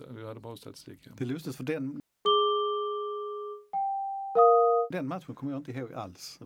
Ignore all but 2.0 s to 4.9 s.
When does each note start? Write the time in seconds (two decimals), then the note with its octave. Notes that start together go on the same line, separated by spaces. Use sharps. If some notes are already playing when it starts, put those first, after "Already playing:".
2.25 G#4 D6 G7
3.73 G5
4.35 A#4 F5 D#6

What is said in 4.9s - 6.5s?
den matchen kommer jag inte ihåg alls